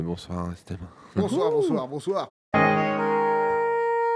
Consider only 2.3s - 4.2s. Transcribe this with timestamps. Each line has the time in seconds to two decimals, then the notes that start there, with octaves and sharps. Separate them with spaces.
2.54 D#3 G#3 C#4 G#4 D#5
2.76 C#5
2.98 A#4